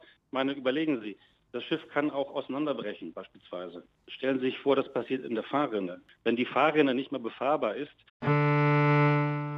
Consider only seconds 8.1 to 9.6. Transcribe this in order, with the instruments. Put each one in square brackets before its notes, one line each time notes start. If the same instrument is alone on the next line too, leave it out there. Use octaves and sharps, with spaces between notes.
[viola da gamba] D3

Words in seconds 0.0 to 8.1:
Ich meine, überlegen Sie, das Schiff kann auch auseinanderbrechen beispielsweise. Stellen Sie sich vor, das passiert in der Fahrrinne. Wenn die Fahrrinne nicht mehr befahrbar ist,